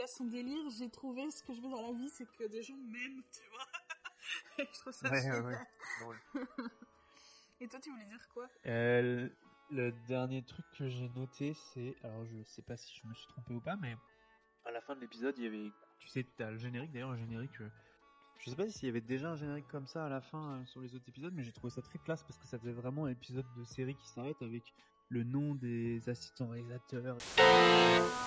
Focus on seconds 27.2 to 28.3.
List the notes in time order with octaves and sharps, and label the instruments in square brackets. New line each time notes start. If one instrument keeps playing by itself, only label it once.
[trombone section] A#2 F3 [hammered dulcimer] B3 F#5 [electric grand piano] A4 C5 [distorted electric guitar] E5 A#5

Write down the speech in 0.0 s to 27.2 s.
a son délire. J'ai trouvé ce que je veux dans la vie, c'est que des gens m'aiment, tu vois. Et je trouve ça Ouais, super. ouais, ouais. drôle Et toi, tu voulais dire quoi? Euh, le dernier truc que j'ai noté, c'est. Alors, je sais pas si je me suis trompé ou pas, mais. À la fin de l'épisode, il y avait. Tu sais, t'as le générique, d'ailleurs, le générique. euh, Je sais pas s'il y avait déjà un générique comme ça à la fin euh, sur les autres épisodes, mais j'ai trouvé ça très classe parce que ça faisait vraiment un épisode de série qui s'arrête avec le nom des assistants réalisateurs